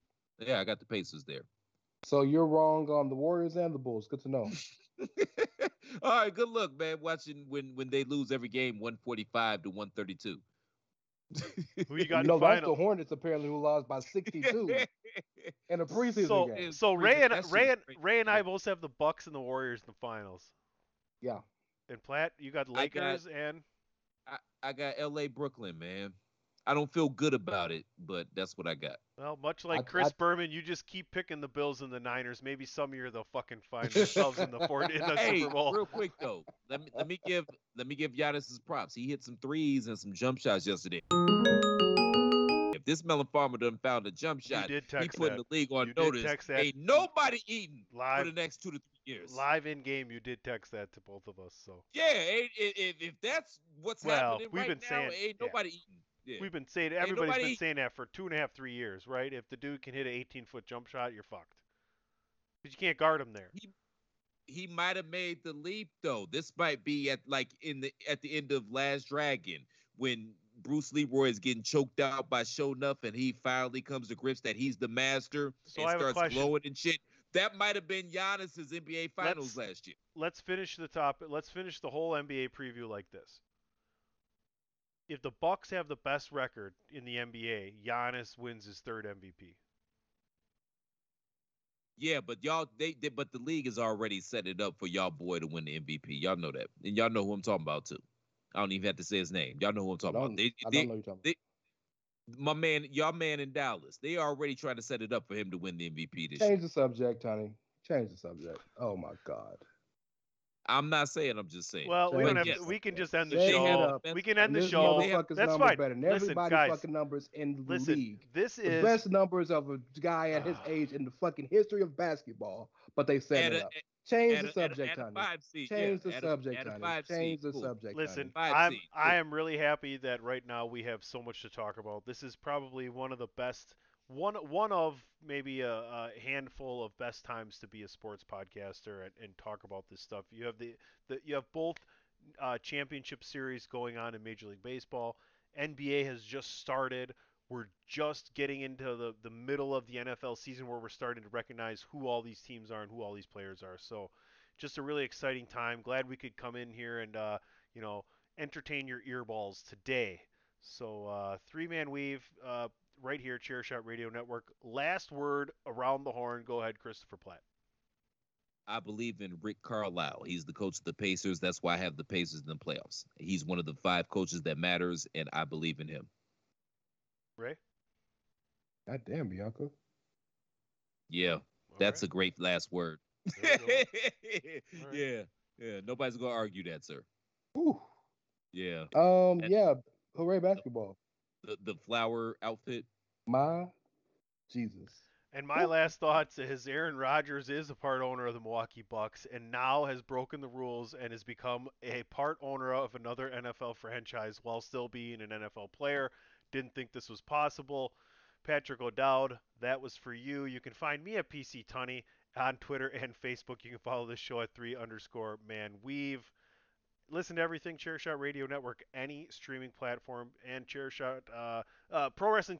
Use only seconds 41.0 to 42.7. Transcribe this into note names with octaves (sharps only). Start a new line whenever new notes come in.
F3 D#6
G#3 G#4
A#3
C#5
G#3
D#6
F#3 G#4
A#3 G#5
B3 G#4
G#4
D#4 G#5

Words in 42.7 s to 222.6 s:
If this Melon Farmer done found a jump shot, did he text putting that. the league on You notice. text that. Ain't nobody eating Live- for the next two to three years. Live in game, you did text that to both of us. So Yeah, if, if, if that's what's Well, happening we've right been now, saying- ain't yeah. nobody eating. Yeah. we've been saying everybody's been saying that for two and a half, three years, right? If the dude can hit an 18 foot jump shot, you're fucked. Because you can't guard him there. he might have made the leap though. This might be at like in the at the end of Last Dragon when Bruce Leroy is getting choked out by Sho'nuff and he finally comes to grips that he's the master So and starts glowing and shit. That might have been Giannis's NBA Finals Let's- last year. let's finish the top. Let's finish the whole NBA preview like this. If the Bucks have the best record in the NBA, Giannis wins his third MVP. Yeah, but y'all they, they but the league has already set it up for y'all boy to win the MVP. Y'all know that. And y'all know who I'm talking about too. I don't even have to say his name. Y'all know who I'm I talking don't, about. They, I don't know you're talking they- my man, y'all man in Dallas. They already trying to set it up for him to win the MVP this year. Change the subject, Tony. Change the subject. Oh my God. I'm not saying. I'm just saying. Well, we But don't have. yes. We can just end the They show. have- we can end the show. motherfucker's That's number fine. better than Listen, everybody's guys. fucking numbers in the Listen, league. this The is best numbers of a guy at his ah. age in the fucking history of basketball, but they set At it a- up. Change at the subject, at a Tony. Change yeah, the at a- subject, at a Tony. five Change the cool. subject. Listen, I'm seed. I am really happy that right now we have so much to talk about. This is probably one of the best one one of maybe a, a handful of best times to be a sports podcaster and, and talk about this stuff. You have the, the you have both uh, championship series going on in Major League Baseball. NBA has just started. We're just getting into the, the middle of the NFL season where we're starting to recognize who all these teams are and who all these players are. So just a really exciting time. Glad we could come in here and uh, you know entertain your earballs today. So uh, three man weave uh, right here, Chairshot Radio Network. Last word around the horn. Go ahead, Christopher Platt. I believe in Rick Carlisle. He's the coach of the Pacers. That's why I have the Pacers in the playoffs. He's one of the five coaches that matters, and I believe in him. Rey. God damn, Bianca. Yeah, All that's right. a great last word. There you All right. yeah, yeah. Nobody's gonna argue that, sir. Whew. Yeah, Um, And- yeah. Hooray basketball. The the flower outfit. My Jesus. And my last thoughts is Aaron Rodgers is a part owner of the Milwaukee Bucks and now has broken the rules and has become a part owner of another NFL franchise while still being an NFL player. Didn't think this was possible. Patrick O'Dowd, that was for you. You can find me at PC Tunney on Twitter and Facebook. You can follow the show at three underscore man weave. Listen to everything Chairshot Radio Network, any streaming platform, and Chairshot uh, uh, Pro Wrestling